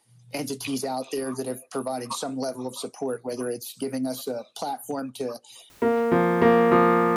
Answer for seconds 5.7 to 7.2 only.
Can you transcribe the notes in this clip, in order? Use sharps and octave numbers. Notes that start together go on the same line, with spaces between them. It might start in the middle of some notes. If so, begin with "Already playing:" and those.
A#3
F3
A#3
F3